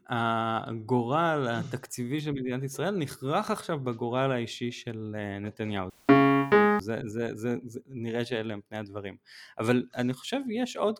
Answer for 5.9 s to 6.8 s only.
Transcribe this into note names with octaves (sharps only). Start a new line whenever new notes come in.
C#3
G#3